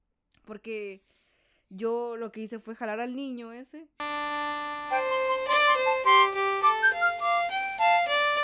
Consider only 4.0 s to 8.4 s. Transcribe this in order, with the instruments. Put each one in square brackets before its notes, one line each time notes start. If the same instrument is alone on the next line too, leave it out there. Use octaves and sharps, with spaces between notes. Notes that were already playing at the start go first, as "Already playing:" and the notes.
Already playing: [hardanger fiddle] D4
[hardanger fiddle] C5 [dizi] G5
[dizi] C6
C6
[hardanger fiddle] D5 [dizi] C6
[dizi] C6
[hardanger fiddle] C5
[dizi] A5
[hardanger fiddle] G4 [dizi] C6
[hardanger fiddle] G4
[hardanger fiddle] A4 [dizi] D6
[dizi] G6
[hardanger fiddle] F5
[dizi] F6
[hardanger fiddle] F5 [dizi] D6
[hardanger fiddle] G5
[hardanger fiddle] F5 [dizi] A5
[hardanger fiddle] D5